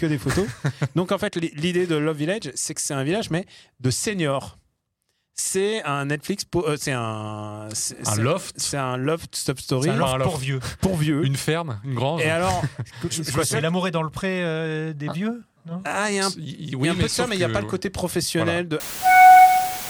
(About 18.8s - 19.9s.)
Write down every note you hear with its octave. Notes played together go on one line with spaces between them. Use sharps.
F#5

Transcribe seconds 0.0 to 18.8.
que des photos. Donc en fait, li- l'idée de Love Village, c'est que c'est un village, mais de seniors. C'est un Netflix, euh, c'est un. c'est- Un c'est- loft. C'est un loft sub story C'est un loft pour vieux. pour vieux. Une ferme, une grange. Et alors, C'est l'amour est dans le pré euh, des vieux non ah, il y a un y a peu de ça, mais il n'y a pas le côté professionnel de.